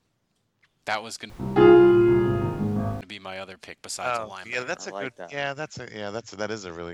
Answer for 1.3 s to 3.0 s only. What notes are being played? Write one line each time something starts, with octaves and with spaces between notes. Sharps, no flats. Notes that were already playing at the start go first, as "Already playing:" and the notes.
C2
C2 F4 G#4
G3
A#2
C2
G#1
D#3
G#2
G#1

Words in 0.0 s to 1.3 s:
That was going